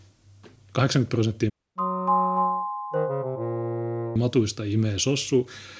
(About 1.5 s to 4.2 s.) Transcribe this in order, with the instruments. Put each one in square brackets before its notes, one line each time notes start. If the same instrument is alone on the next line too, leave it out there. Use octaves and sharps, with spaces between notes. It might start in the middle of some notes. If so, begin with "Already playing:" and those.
[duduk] F#3 [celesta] C6 D#6
[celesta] G#5 C6
G#5 C6
[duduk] D#3 [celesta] C5
[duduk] C#3
C3
A#2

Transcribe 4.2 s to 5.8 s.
matuista imee sossu